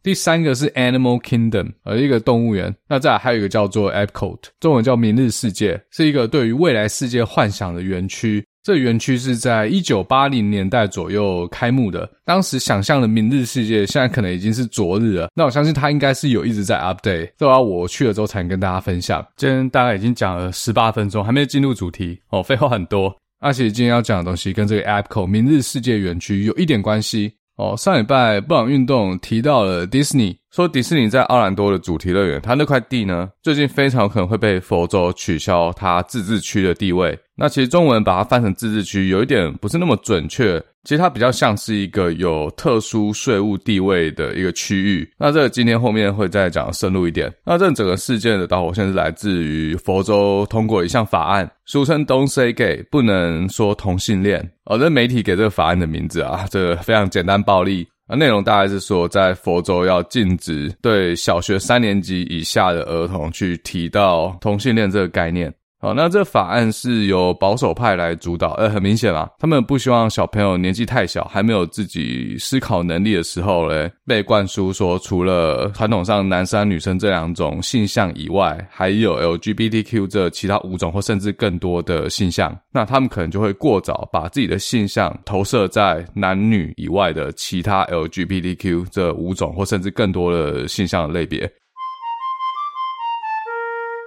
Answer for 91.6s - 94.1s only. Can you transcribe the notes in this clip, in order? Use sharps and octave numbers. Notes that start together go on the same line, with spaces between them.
C6
A#5
C6
C6
D6
C6
A#5
A5
A#4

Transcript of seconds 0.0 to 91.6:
第三个是 Animal Kingdom，呃，一个动物园。那再还有一个叫做 Epcot，中文叫明日世界，是一个对于未来世界幻想的的园区。这园区是在一九八零年代左右开幕的，当时想象的明日世界，现在可能已经是昨日了。那我相信它应该是有一直在 update，这要我去了之后才能跟大家分享。今天大概已经讲了十八分钟，还没进入主题哦，废话很多。而且今天要讲的东西跟这个 Epcot 明日世界园区有一点关系哦。上礼拜布朗运动提到了 Disney。说迪士尼在奥兰多的主题乐园，它那块地呢，最近非常可能会被佛州取消它自治区的地位。那其实中文把它翻成自治区，有一点不是那么准确。其实它比较像是一个有特殊税务地位的一个区域。那这个今天后面会再讲深入一点。那这整个事件的导火线是来自于佛州通过一项法案，俗称 “Don't Say Gay”，不能说同性恋。哦，这媒体给这个法案的名字啊，这非常简单暴力。那内容大概是说，在佛州要禁止对小学三年级以下的儿童去提到同性恋这个概念。好，那这法案是由保守派来主导，呃，很明显啦，他们不希望小朋友年纪太小，还没有自己思考能力的时候嘞，被灌输说除了传统上男生女生这两种性向以外，还有 LGBTQ 这其他五种或甚至更多的性向，那他们可能就会过早把自己的性向投射在男女以外的其他 LGBTQ 这五种或甚至更多的性向的类别。